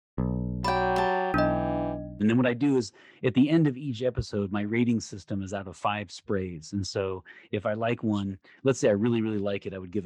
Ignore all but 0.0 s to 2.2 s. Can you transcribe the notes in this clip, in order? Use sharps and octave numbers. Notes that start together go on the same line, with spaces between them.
B1
F#3 D5 G5 B5
G4 A5
B1 E3 D4 D#5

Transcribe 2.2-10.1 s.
And then what i do is at the end of each episode my rating system is out of five sprays and so if i like one let's say i really really like it i would give